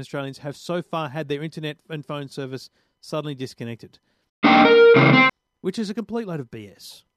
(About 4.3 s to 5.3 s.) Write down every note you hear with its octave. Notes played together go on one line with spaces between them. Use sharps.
A#3 D4 D#4 G5
A#4
C#3 E3 C4
C4